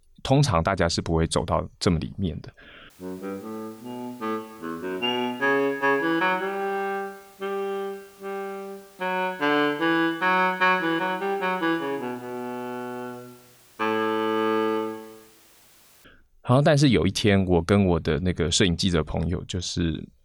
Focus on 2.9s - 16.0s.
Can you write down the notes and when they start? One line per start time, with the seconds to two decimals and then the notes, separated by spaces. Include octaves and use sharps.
3.01 F#2
3.21 G2
3.42 A2
3.81 B2
4.21 A2
4.61 E2
4.82 F#2
5.01 B2
5.41 C#3
5.82 C#3
6.02 E3
6.21 F#3
6.41 G3
7.41 G3
8.21 G3
9.00 F#3
9.41 D3
9.81 E3
10.21 F#3
10.61 F#3
10.81 E3
11.00 F#3
11.21 G3
11.41 F#3
11.61 E3
11.81 C#3
12.01 B2
12.20 B2
13.80 A2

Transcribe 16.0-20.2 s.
然后，但是有一天，我跟我的那个摄影记者朋友，就是